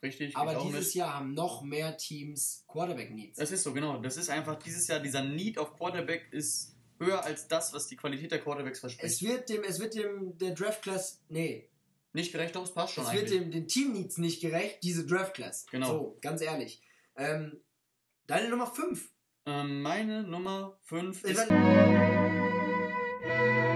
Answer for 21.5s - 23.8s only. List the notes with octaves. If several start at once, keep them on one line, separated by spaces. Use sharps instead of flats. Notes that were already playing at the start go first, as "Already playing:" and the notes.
Already playing: G#2 F#3 B3 D#4
C#5
B4
B2 A3 E4 B4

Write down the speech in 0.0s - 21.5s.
Richtig. Aber geht auch dieses mit. Jahr haben noch mehr Teams Quarterback-Needs. Es ist so, genau. Das ist einfach dieses Jahr, dieser Need auf Quarterback ist höher als das, was die Qualität der Quarterbacks verspricht. Es wird dem, es wird dem, der Draft Class, nee, nicht gerecht, doch, es passt schon es eigentlich. wird dem, den Team Needs nicht gerecht, diese Draft Class. Genau. So, ganz ehrlich. Ähm, deine Nummer 5. ähm, meine Nummer 5 ist...